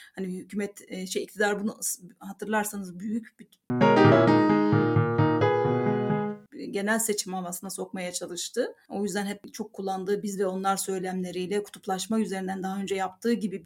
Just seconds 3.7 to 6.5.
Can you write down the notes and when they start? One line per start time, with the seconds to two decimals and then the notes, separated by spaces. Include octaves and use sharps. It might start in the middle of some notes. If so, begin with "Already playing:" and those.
Already playing: B2
3.81 G#3 A#4 C#5
3.96 D#4 G4
4.04 A#2
4.12 C#4 E4
4.27 G#3 D#4
4.49 G#3
4.72 A#2
4.96 A#2
5.18 A#2 D#4
5.41 A#2 G#4 B4
5.65 B2
5.86 G#3
6.10 G#3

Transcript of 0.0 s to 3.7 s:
hani hükümet e, şey iktidar bunu hatırlarsanız büyük bir